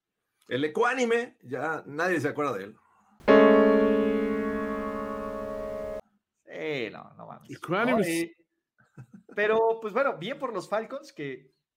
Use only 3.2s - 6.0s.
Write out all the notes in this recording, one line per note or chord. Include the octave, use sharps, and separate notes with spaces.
G#3 A3 C#4